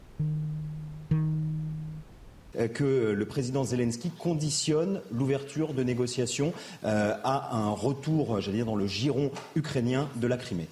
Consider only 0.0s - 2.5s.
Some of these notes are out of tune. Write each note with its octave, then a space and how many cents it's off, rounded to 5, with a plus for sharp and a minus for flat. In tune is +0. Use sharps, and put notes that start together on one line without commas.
D#3 -30
D#3 +0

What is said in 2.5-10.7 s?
que le président Zelensky conditionne l'ouverture de négociations à un retour, j'allais dire, dans le giron ukrainien de la Crimée?